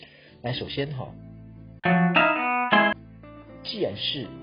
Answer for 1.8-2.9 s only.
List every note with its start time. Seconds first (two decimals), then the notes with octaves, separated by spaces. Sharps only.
1.85 F3 F#3
2.16 D#4 E4 E5 F5
2.36 B3
2.72 G#3 C4 E4 G#4 C6